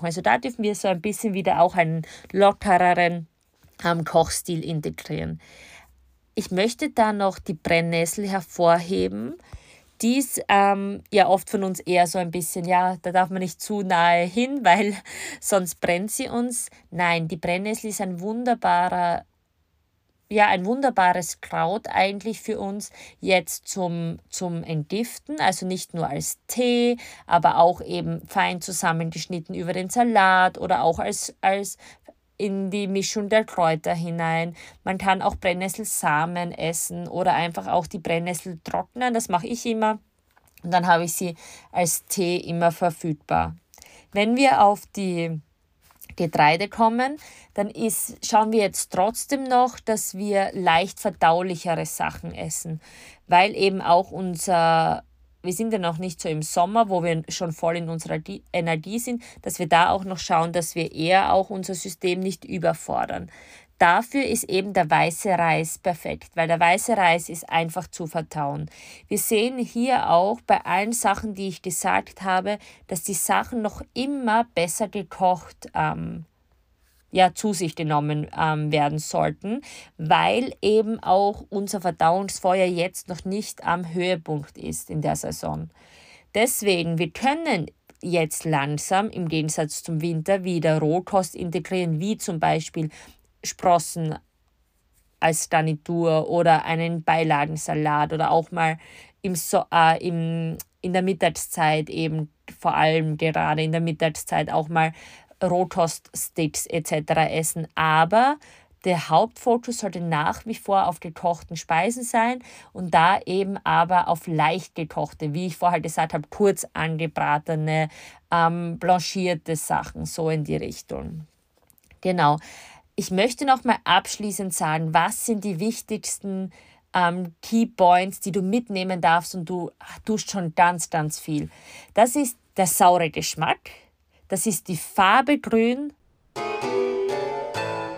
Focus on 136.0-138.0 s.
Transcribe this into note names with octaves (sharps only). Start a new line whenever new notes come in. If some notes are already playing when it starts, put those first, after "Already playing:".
A3 D#4 F4 G#4
B3 E4 G4 A4
C#3 A#3 D4 F#5
A2 E3 E4 A5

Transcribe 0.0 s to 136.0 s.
Also da dürfen wir so ein bisschen wieder auch einen lockereren ähm, Kochstil integrieren. Ich möchte da noch die Brennnessel hervorheben. Die ist ähm, ja oft von uns eher so ein bisschen, ja, da darf man nicht zu nahe hin, weil sonst brennt sie uns. Nein, die Brennnessel ist ein wunderbarer ja ein wunderbares Kraut eigentlich für uns jetzt zum, zum Entgiften, also nicht nur als Tee, aber auch eben fein zusammengeschnitten über den Salat oder auch als, als in die Mischung der Kräuter hinein. Man kann auch Brennnesselsamen essen oder einfach auch die Brennnessel trocknen, das mache ich immer. Und dann habe ich sie als Tee immer verfügbar. Wenn wir auf die Getreide kommen, dann ist, schauen wir jetzt trotzdem noch, dass wir leicht verdaulichere Sachen essen, weil eben auch unser, wir sind ja noch nicht so im Sommer, wo wir schon voll in unserer Energie sind, dass wir da auch noch schauen, dass wir eher auch unser System nicht überfordern. Dafür ist eben der weiße Reis perfekt, weil der weiße Reis ist einfach zu vertauen. Wir sehen hier auch bei allen Sachen, die ich gesagt habe, dass die Sachen noch immer besser gekocht ähm, ja, zu sich genommen ähm, werden sollten, weil eben auch unser Verdauungsfeuer jetzt noch nicht am Höhepunkt ist in der Saison. Deswegen, wir können jetzt langsam im Gegensatz zum Winter wieder Rohkost integrieren, wie zum Beispiel Sprossen als Garnitur oder einen Beilagensalat oder auch mal im so äh, im, in der Mittagszeit eben vor allem gerade in der Mittagszeit auch mal Rohkoststicks etc. essen. Aber der Hauptfokus sollte nach wie vor auf gekochten Speisen sein und da eben aber auf leicht gekochte, wie ich vorher gesagt habe, kurz angebratene, ähm, blanchierte Sachen, so in die Richtung. Genau. Ich möchte noch mal abschließend sagen, was sind die wichtigsten ähm, Key Points, die du mitnehmen darfst und du tust schon ganz, ganz viel. Das ist der saure Geschmack, das ist die Farbe grün